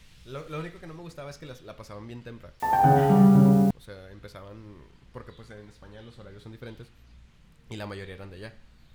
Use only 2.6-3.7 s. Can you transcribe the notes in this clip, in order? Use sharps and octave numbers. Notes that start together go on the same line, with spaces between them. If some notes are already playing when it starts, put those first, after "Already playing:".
A5
G5
C#3 F#5
G3
C#3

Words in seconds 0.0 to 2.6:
Lo, lo único que no me gustaba es que las- la pasaban bien temprano.